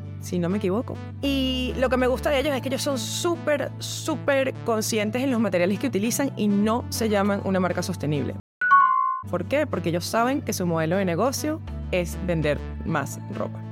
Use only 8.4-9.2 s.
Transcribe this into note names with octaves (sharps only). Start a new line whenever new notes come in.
F#6
C#6
C6